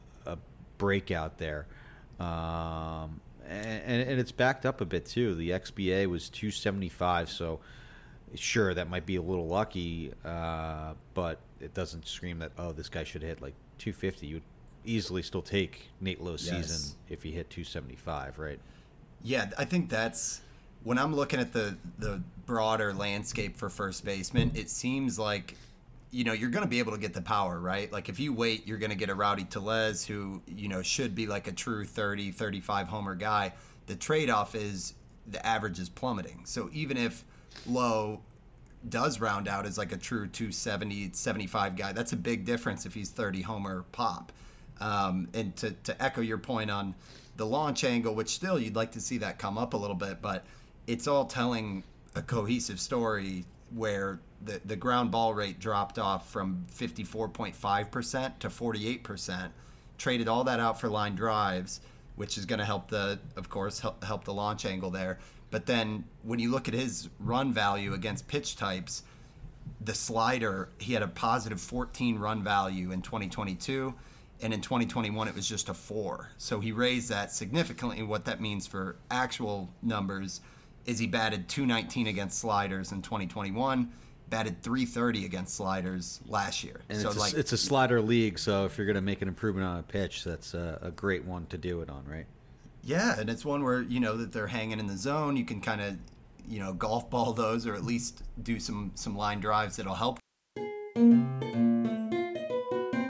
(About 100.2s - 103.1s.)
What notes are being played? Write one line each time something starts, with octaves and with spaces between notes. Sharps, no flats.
G#4
A#3
C3
A4
A#2
A3
F4
D#5
B4
F#4
C4